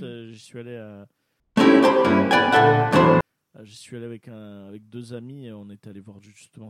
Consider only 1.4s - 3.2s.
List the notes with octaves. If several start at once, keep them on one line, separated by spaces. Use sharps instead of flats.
A3 C4 C#4 D#4 E4 G4
G4 C5 A5 B5
G2 A#3 C#4 E4
B3 D5 G5 G#5
A#2 D3 A4 E5 F#5
E2 A2 F#3 D4 C5 B5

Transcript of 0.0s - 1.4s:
euh, j'y suis allé à-